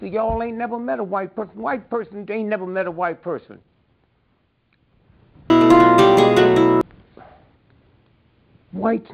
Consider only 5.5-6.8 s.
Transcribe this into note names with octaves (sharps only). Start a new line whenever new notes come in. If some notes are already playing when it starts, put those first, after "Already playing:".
Already playing: B2 E4
A3
F4
F#3
B2 G3 G4
B2 G#3 G#4
F#3 A3 F#4
E4